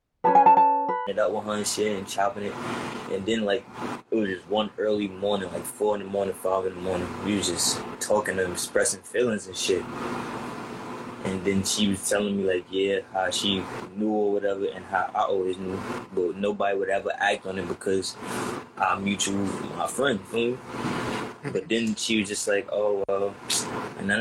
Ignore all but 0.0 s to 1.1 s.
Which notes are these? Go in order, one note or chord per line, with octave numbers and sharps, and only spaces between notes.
C#4 G#4 B4 A5
G#5
A5
A5
B4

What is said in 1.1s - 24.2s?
it up with her and shit and chopping it. And then like it was just one early morning, like four in the morning, five in the morning. We was just talking and expressing feelings and shit. And then she was telling me like, yeah, how she knew or whatever, and how I always knew, but nobody would ever act on it because I'm mutual, my friend. Feel me? But then she was just like, oh well, none